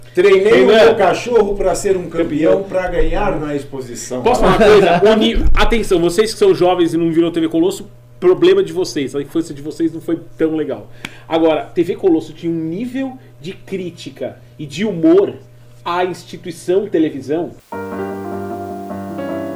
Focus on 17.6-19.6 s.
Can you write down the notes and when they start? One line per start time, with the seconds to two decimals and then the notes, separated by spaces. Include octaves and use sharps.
17.72 G2 A#4
17.92 G2
17.99 G4
18.11 G2
18.24 F4
18.32 G2
18.50 G2 F4
18.70 G2
18.90 G2
19.09 E3
19.18 C#4
19.29 G2 E4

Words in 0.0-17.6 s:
Treinei o meu cachorro pra ser um campeão pra ganhar na exposição. Posso falar uma coisa? Atenção, vocês que são jovens e não viram TV Colosso, problema de vocês. A infância de vocês não foi tão legal. Agora, TV Colosso tinha um nível de crítica e de humor à instituição televisão.